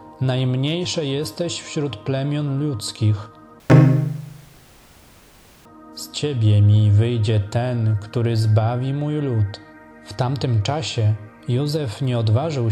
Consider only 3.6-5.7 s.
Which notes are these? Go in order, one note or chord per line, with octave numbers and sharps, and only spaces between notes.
C3 D#3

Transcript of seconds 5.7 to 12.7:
Z ciebie mi wyjdzie ten, który zbawi mój lud. W tamtym czasie Józef nie odważył